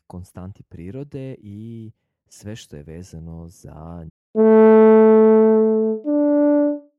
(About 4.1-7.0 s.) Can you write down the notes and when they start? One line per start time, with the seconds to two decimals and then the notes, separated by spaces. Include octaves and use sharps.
4.37 A3
6.06 D4